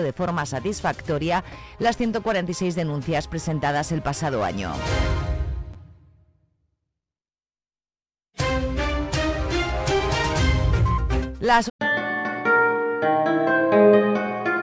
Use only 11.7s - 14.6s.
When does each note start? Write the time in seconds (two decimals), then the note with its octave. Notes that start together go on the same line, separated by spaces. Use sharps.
11.81 D4
11.97 F#4
12.25 F#4
12.45 A#4
13.02 D#3
13.26 E4
13.47 C5
13.72 G#3
13.93 D#5
14.15 F#4
14.46 F4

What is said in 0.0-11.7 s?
de forma satisfactoria las 146 denuncias presentadas el pasado año. Las